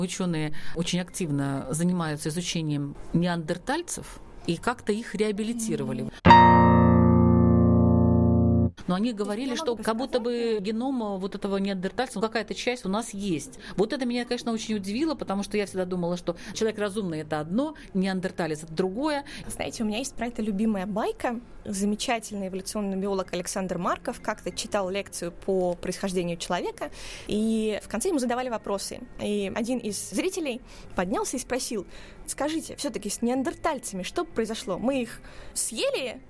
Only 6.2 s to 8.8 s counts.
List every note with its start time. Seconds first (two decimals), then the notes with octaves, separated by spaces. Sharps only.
6.26 F2 A#2 A#5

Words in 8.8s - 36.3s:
Но они говорили, что как будто бы геном вот этого неандертальца, какая-то часть у нас есть. Вот это меня, конечно, очень удивило, потому что я всегда думала, что человек разумный– это одно, неандерталец– это другое. Знаете, у меня есть про это любимая байка. Замечательный эволюционный биолог Александр Марков как-то читал лекцию по происхождению человека, и в конце ему задавали вопросы. И один из зрителей поднялся и спросил, скажите, все-таки с неандертальцами что произошло? Мы их съели